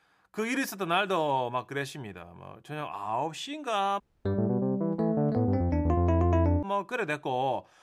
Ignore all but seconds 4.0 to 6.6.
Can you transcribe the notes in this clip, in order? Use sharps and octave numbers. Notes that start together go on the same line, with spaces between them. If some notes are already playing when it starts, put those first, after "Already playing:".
G2 G3
A2
B2
C3
E3
E3 A3
D3
A3
A2 B3
G2
C4
F2
E2 D4
E2
F4
F2
E4
F4
E4
D4